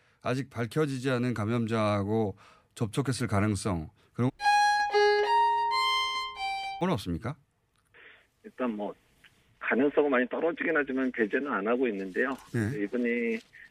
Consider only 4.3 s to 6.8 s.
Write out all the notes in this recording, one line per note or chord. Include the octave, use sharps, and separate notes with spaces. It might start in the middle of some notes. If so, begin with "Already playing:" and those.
G#5
G#4
A#5
C6
G5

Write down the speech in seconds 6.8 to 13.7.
건 없습니까? 일단 뭐 가능성은 많이 떨어지긴 하지만 배제는 안 하고 있는데요. 네. 이분이